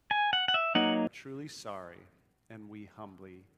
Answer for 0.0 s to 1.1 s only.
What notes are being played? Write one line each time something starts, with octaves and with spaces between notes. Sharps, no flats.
G#5
F#5
F#5
E5
F#3 A#3 D#4 F#5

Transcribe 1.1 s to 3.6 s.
truly sorry and we humbly